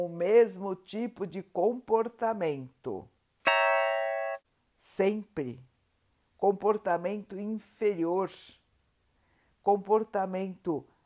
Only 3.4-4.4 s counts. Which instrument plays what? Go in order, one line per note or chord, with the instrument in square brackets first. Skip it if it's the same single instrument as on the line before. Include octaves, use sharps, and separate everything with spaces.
[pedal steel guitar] C#5 E5 G5 A#5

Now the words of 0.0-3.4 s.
o mesmo tipo de comportamento,